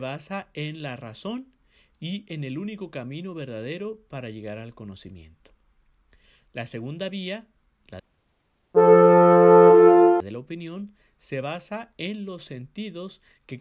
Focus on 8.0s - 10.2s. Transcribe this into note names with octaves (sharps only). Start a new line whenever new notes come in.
F3 A4
F4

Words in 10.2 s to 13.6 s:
de la opinión, se basa en los sentidos que